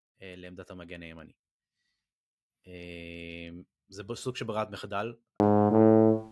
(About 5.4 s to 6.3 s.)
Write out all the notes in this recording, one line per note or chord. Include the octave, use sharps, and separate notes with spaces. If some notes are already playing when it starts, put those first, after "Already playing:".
Already playing: G#2
A2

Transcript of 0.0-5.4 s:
אה, לעמדת המגן הימני. אה, זה סוג של ברירת מחדל.